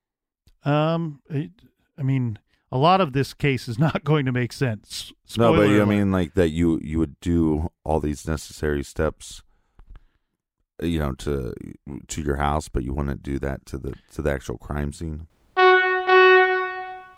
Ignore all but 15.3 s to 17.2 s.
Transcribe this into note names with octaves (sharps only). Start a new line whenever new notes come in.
F#4
F#4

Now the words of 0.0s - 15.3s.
Um, it, I mean, a lot of this case is not going to make sense. no, but Spoiler I mean, like that you you would do all these necessary steps, you know, to to your house, but you wouldn't do that to the to the actual crime scene.